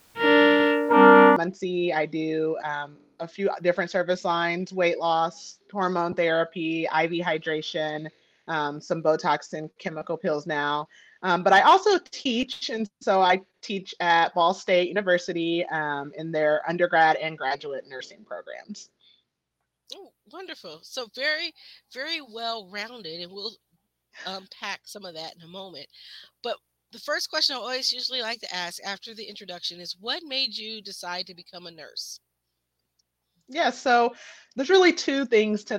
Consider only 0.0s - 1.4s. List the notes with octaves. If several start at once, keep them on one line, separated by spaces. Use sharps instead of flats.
D4 A#4
G3 C4 D4 A#4